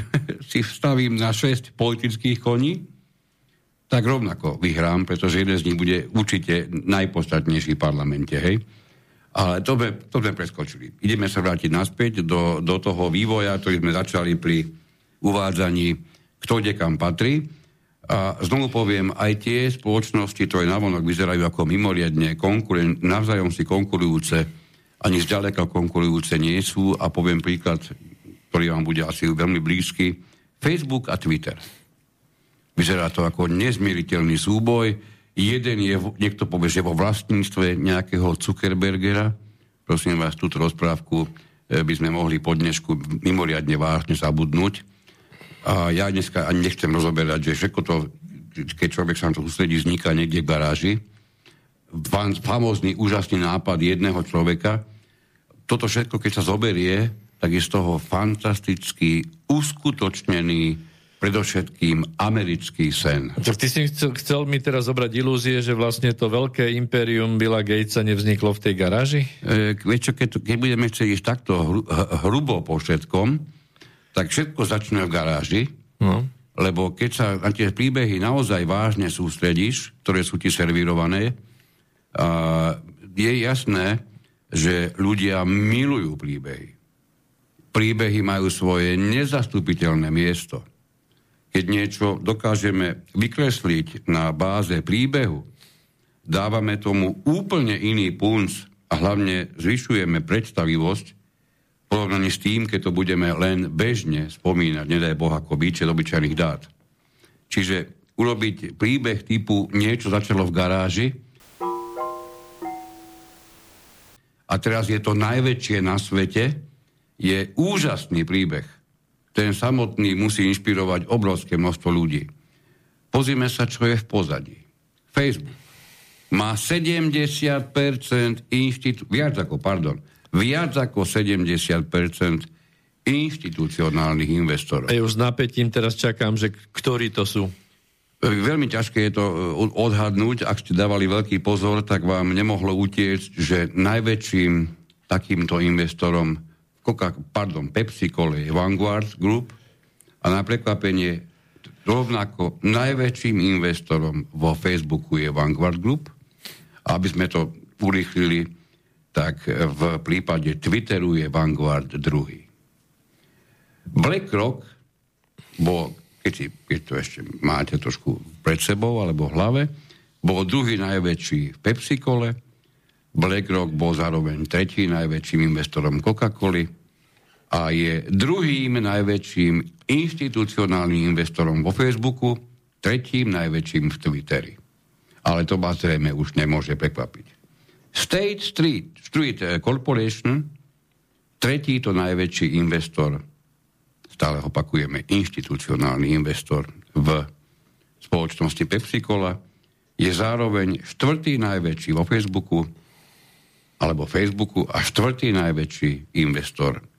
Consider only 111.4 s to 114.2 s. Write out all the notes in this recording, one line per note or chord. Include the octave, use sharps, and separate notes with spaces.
F4 A#4 G5 A5 B5 D6
B4 D#5 G5 A5 C6
E4 F#5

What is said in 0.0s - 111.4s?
si vstavím na 6 politických koní, tak rovnako vyhrám, pretože jeden z nich bude určite najpodstatnejší v parlamente, hej. Ale to sme, to sme preskočili. Ideme sa vrátiť naspäť do, do toho vývoja, ktorý sme začali pri uvádzaní, kto kde kam patrí. A znovu poviem, aj tie spoločnosti, ktoré navonok vyzerajú ako mimoriadne konkuren- navzájom si konkurujúce, ani zďaleka konkurujúce nie sú. A poviem príklad, ktorý vám bude asi veľmi blízky. Facebook a Twitter. Vyzerá to ako nezmieriteľný súboj. Jeden je, niekto povie, že vo vlastníctve nejakého Zuckerbergera. Prosím vás, túto rozprávku eh, by sme mohli po dnešku mimoriadne vážne zabudnúť a ja dneska ani nechcem rozoberať, že všetko to, keď človek sa na to sústredí, vzniká niekde v garáži. Famózny, úžasný nápad jedného človeka. Toto všetko, keď sa zoberie, tak je z toho fantasticky uskutočnený predovšetkým americký sen. Tak ty si chcel, chcel mi teraz zobrať ilúzie, že vlastne to veľké impérium Billa Gatesa nevzniklo v tej garáži? E, vieš čo, keď, keď budeme chcieť ísť takto hru, hrubo po všetkom, tak všetko začne v garáži, no. lebo keď sa na tie príbehy naozaj vážne sústredíš, ktoré sú ti servírované, a je jasné, že ľudia milujú príbehy. Príbehy majú svoje nezastupiteľné miesto keď niečo dokážeme vykresliť na báze príbehu, dávame tomu úplne iný punc a hlavne zvyšujeme predstavivosť v porovnaní s tým, keď to budeme len bežne spomínať, nedaj Boh ako výčet obyčajných dát. Čiže urobiť príbeh typu niečo začalo v garáži